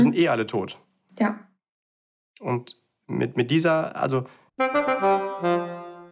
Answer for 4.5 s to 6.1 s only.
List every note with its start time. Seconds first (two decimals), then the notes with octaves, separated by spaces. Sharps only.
4.60 C4
4.74 D4
4.87 C4
5.02 G3
5.43 F3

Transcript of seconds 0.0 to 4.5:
sind eh alle tot. Ja. Und mit, mit dieser, also